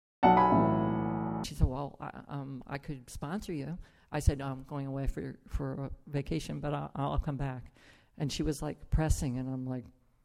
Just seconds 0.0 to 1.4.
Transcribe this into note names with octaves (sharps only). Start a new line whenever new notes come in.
B1 F#5 A5
G#5 B5
A2 E3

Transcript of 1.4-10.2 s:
she said, "Well, I, um, I could sponsor you." I said, no, "I'm going away for for vacation, but I'll, I'll come back." And she was like pressing, and I'm like,